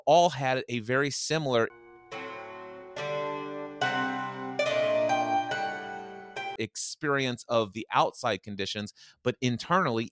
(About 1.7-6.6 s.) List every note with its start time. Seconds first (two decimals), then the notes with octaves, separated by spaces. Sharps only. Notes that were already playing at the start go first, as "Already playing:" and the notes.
Already playing: A#2 F#5
2.12 A2 F#3 C4
2.96 D3 G3 D4
3.81 C3 G3 C4 F#5
4.59 D5
4.66 A#2 A3 D4 D#5
5.09 G5
5.51 A2 G3 F#5
6.36 A#2 G3 G5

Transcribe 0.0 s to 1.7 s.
all had a very similar